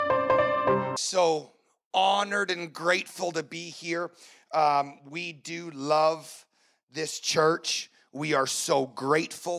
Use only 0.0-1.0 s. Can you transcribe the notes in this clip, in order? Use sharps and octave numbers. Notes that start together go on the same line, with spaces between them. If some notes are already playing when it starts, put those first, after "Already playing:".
Already playing: D5
C5
C5
D5
C3 G3 C5